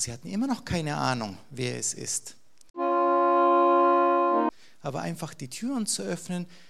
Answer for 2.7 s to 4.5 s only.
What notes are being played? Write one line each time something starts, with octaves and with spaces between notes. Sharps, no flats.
C#4 F4
A#3 D#4